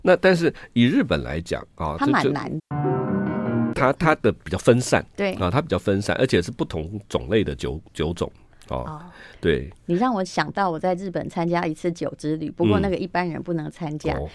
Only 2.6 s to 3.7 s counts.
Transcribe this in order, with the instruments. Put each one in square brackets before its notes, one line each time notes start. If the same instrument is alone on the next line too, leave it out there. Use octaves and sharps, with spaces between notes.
[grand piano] D3
C3
G#2
G2
G#2
A#2